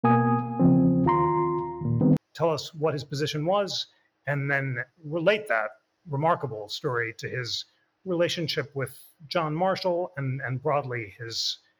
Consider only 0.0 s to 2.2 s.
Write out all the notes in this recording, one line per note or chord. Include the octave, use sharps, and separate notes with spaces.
B2 A#3 G#5 D#6
E2 C#3 F3 C4
D#2 F4 A#5 C6
D#2 A#2
D#3 G3 B3 C4